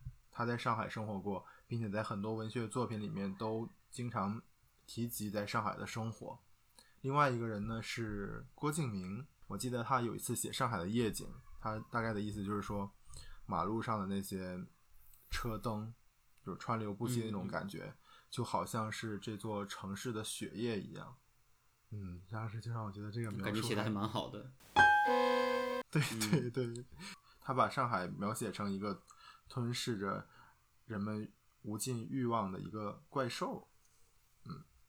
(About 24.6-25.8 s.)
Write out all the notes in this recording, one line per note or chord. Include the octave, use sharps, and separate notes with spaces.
G#5 G6
B3 C5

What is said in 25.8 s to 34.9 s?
对对对，他把上海描写成一个吞噬着人们无尽欲望的一个怪兽。嗯，